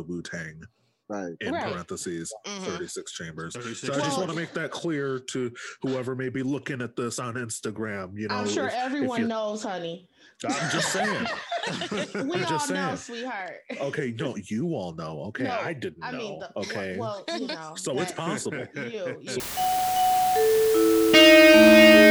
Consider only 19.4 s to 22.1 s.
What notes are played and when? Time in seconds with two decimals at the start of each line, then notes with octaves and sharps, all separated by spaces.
19.57 F#5
19.96 F#5
20.36 A4
20.74 E4
21.14 D#4 E4
21.54 A3
21.93 G#4